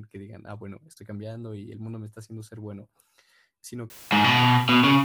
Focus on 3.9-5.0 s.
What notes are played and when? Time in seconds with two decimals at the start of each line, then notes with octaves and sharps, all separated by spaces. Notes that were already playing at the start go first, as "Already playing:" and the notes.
4.12 G#2
4.24 B2
4.69 B2
4.84 C#3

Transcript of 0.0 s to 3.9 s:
que digan, ah, bueno, estoy cambiando y el mundo me está haciendo ser bueno, sino